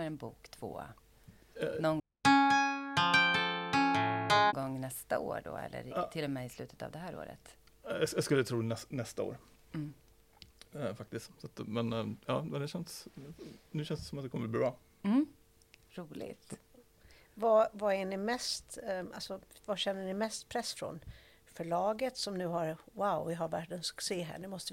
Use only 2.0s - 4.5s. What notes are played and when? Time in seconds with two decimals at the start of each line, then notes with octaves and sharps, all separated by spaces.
2.25 C#4
2.50 G#5
2.97 F3
3.14 G5
3.34 A4
3.73 C#4
3.94 A2
4.30 G#3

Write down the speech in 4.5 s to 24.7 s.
gång nästa år då, eller till och med i slutet av det här året? Jag skulle tro näs, nästa år. Mm. Eh, faktiskt. Att, men eh, ja, det känns, nu känns det som att det kommer bli bra. Mm. Roligt. Vad, vad, är ni mest, alltså, vad känner ni mest press från? Förlaget som nu har, wow, vi har världens succé här, nu måste